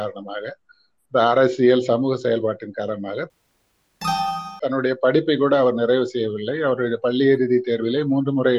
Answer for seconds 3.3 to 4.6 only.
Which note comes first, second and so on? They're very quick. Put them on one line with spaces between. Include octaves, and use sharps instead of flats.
A5 D#6 G5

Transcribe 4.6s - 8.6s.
தன்னுடைய படிப்பை கூட அவர் நிறைவு செய்யவில்லை. அவருடைய பள்ளி இறுதி தேர்விலே மூன்று முறை